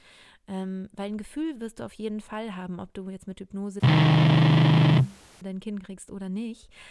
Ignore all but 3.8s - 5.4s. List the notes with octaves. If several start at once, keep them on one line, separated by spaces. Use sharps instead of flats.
C2 D#3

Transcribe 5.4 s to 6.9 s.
dein Kind kriegst oder nicht.